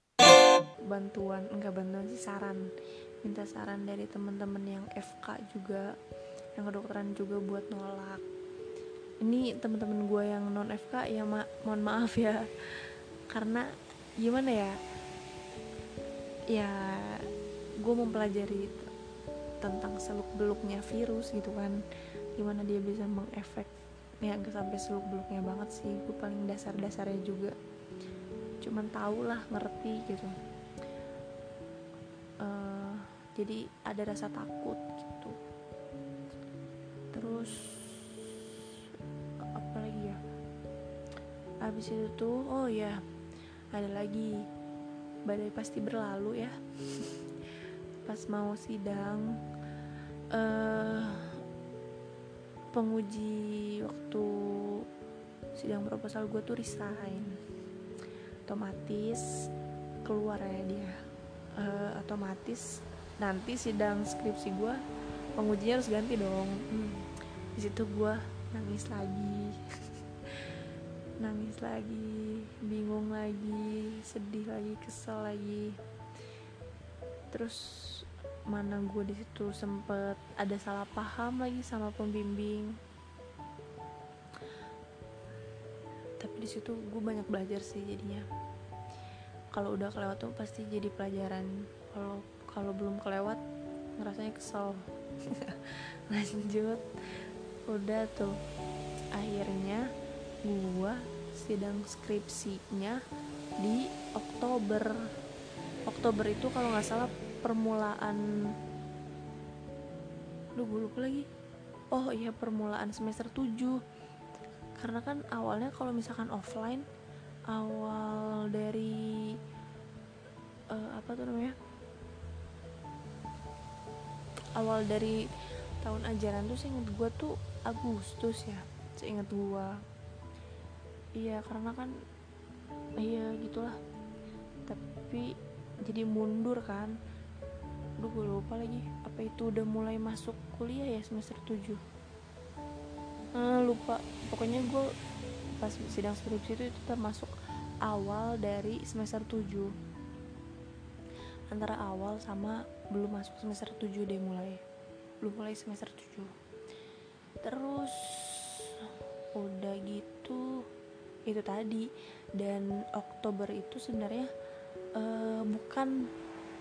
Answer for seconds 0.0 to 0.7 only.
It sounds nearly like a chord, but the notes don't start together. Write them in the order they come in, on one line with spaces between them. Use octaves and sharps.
B3 D4 F4 C5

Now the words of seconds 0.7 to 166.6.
bantuan enggak bantuan sih saran. Minta saran dari teman-teman yang FK juga yang kedokteran juga buat nolak. Ini teman-teman gue yang non FK ya ma mohon maaf ya. Karena gimana ya? Ya gue mempelajari tentang seluk beluknya virus gitu kan. Gimana dia bisa mengefek ya gak sampai seluk beluknya banget sih. Gue paling dasar dasarnya juga. Cuman tau lah ngerti gitu. Uh, jadi ada rasa takut gitu. Terus apa lagi ya? Habis itu tuh oh ya ada lagi. Badai pasti berlalu ya. Pas mau sidang. Uh, penguji waktu sidang proposal gue tuh resign. Otomatis keluar ya dia. Uh, otomatis nanti sidang skripsi gue pengujinya harus ganti dong. Hmm. di situ gue nangis lagi. Nangis lagi bingung lagi sedih lagi kesel lagi. Terus mana gue di situ sempet ada salah paham lagi sama pembimbing. Tapi di situ gue banyak belajar sih jadinya. Kalau udah kelewat tuh pasti jadi pelajaran. Kalau kalau belum kelewat ngerasanya kesel. Lanjut. Udah tuh. Akhirnya gua sidang skripsinya di Oktober. Oktober itu kalau nggak salah permulaan lu lupa lagi. Oh iya permulaan semester 7 karena kan awalnya kalau misalkan offline awal dari uh, apa tuh namanya? Awal dari tahun ajaran tuh inget gue tuh Agustus ya seinget gue iya karena kan iya gitulah. Tapi jadi mundur kan Duh gue lupa lagi. Apa itu udah mulai masuk kuliah ya semester 7 eh, Lupa. Pokoknya gue pas sidang skripsi itu, itu termasuk awal dari semester 7 Antara awal sama belum masuk semester 7 deh mulai. Belum mulai semester 7 Terus Udah gitu Itu tadi. Dan Oktober itu sebenarnya uh, Bukan